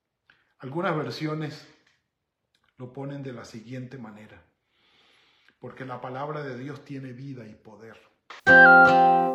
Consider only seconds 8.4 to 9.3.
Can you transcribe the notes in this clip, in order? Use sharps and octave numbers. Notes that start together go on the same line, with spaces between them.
F3 C4 G4 G6
F6
F3 C4 G4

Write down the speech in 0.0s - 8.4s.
Algunas versiones lo ponen de la siguiente manera, porque la palabra de Dios tiene vida y poder.